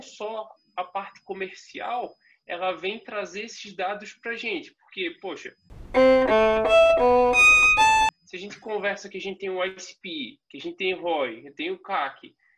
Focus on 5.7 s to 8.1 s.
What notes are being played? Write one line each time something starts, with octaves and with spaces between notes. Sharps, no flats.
C4
A3
E5
B3
D#6
A5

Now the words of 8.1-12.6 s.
se a gente conversa que a gente tem o ICP, que a gente tem o ROI, tem o CAC,